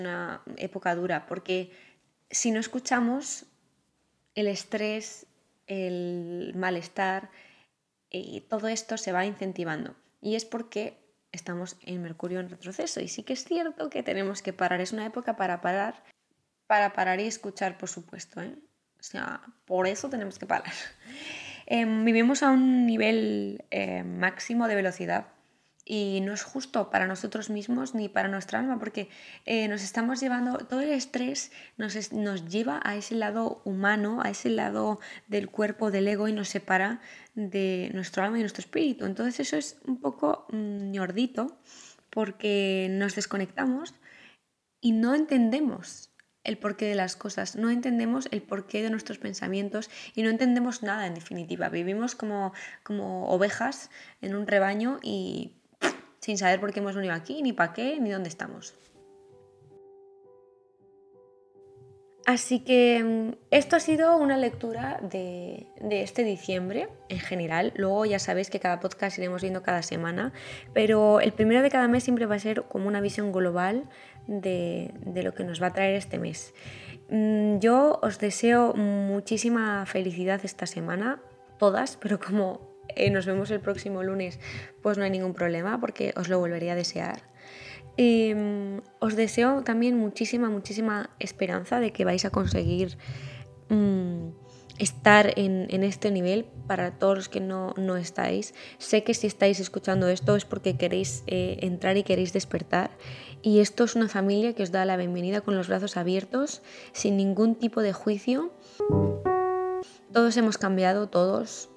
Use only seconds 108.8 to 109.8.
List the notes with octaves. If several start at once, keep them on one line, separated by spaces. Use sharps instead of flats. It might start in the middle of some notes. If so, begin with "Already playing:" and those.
Already playing: G#4
G2 D#3
F#4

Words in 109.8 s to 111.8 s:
Todos hemos cambiado, todos.